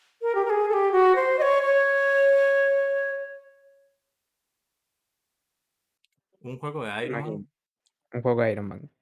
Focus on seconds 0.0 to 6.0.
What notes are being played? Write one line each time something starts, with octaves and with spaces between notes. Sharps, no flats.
A#4
G4
A#4
G#4
A4
G4
F#4
C5
D#5
C#5
C#5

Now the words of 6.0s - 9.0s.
un juego de Iron Man. Un juego de Iron Man.